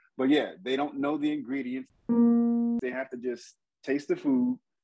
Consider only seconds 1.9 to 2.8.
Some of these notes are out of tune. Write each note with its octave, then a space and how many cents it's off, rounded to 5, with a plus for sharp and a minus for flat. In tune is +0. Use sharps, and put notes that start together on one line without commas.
A#3 +15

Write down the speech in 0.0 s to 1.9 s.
But yeah, they don't know the ingredients.